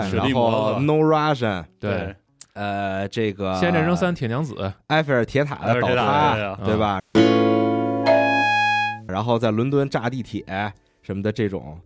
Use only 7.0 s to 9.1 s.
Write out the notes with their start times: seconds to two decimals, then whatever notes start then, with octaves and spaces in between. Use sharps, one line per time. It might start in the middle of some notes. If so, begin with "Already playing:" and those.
7.15 A2 C#4 F4 B4
8.06 D5 E5 G#5 A#5